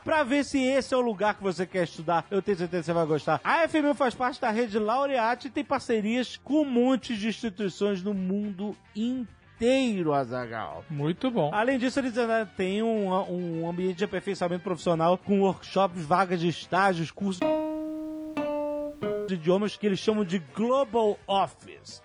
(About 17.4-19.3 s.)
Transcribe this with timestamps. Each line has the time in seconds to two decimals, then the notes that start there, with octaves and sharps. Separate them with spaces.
17.42 D#4
18.37 D4
19.03 G#3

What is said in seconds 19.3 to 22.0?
de idiomas que eles chamam de Global Office.